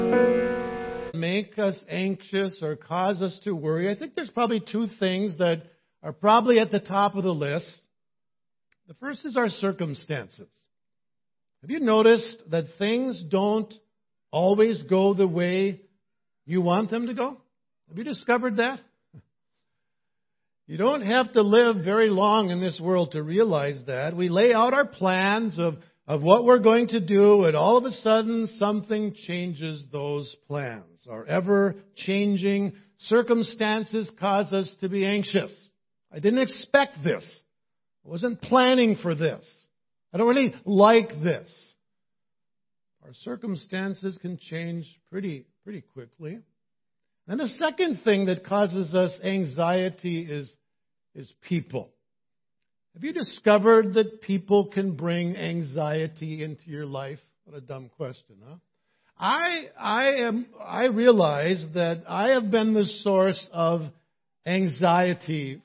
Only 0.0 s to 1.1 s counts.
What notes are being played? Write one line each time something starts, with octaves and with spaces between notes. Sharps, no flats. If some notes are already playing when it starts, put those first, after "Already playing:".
Already playing: F#3 A#3
B3